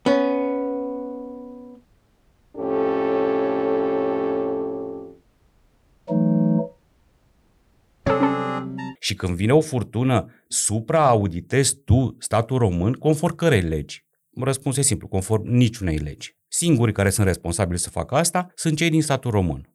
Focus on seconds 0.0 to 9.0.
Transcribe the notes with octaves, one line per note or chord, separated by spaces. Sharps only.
B3 C#4
F2 A2 C#4 G4 A4
E3 F#3 A3 D#4
C3 F#3 G3 C4 D4 G#4 A4 C#5
C#4 A4
A5 A#5